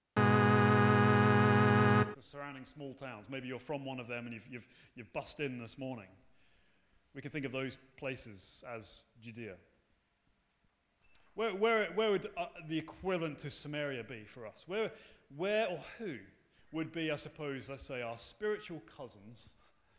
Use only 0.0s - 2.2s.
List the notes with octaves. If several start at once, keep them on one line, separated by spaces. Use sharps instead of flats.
G#2 B2 G#3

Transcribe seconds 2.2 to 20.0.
the surrounding small towns. Maybe you're from one of them and you've, you've, you've bust in this morning. We can think of those places as Judea. Where, where, where would uh, the equivalent to Samaria be for us? Where, where or who would be, I suppose, let's say, our spiritual cousins,